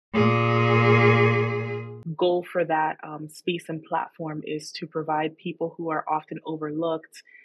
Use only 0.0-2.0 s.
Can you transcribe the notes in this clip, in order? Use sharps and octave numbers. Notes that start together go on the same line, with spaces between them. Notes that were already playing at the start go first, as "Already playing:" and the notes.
A#2 G#4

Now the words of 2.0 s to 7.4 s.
goal for that um, space and platform is to provide people who are often overlooked